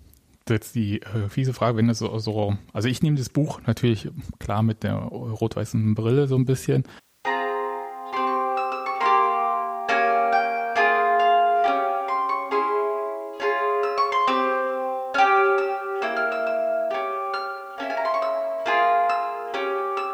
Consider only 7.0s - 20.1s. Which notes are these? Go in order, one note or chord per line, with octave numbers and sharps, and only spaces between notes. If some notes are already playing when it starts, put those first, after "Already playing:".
C4 F4 G#4 A#5
C4 G4 C6
C#6
E6
E6
C#6
A#3 E4 C6
G4
A#3 C#4 G4 G#5
G5
A#3 F4 G#4
F5
C#4 E4 G4
C6
C#6
C#4 E4 G#4 C6
C#4 F4 G#4
E6
C#6
C6
C4 G4 E6
C#4 G4 F6
E6
A#3 E4 E6
F6
E6
E6
C#4 G4
F6
A#3 C#4 E4
G#5
A#5
C6
C#6
E6
A#3 F4 G#4
E6
C#4 G4
E6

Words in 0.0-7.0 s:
jetzt die äh, fiese Frage, wenn es so, so, also ich nehme das Buch natürlich klar mit der rot-weißen Brille so ein bisschen,